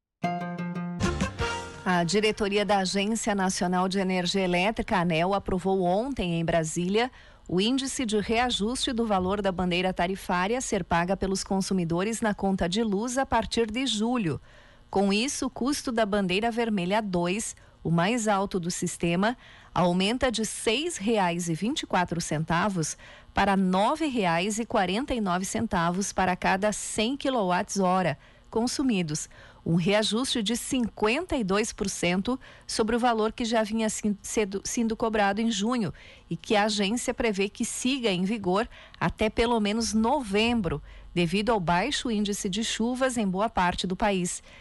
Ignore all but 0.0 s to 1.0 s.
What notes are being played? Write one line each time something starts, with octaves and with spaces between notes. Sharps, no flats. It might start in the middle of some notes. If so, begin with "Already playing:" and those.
F3 F5
F3
F3
F3